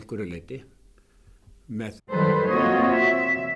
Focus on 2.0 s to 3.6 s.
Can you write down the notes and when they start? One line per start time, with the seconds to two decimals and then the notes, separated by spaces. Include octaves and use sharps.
2.11 D#3 F#3 G3 A4 B4 C5
2.50 A#3 C4 F4 F#4 C#5 D#5
2.91 E5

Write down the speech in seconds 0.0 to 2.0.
einhverju leiti með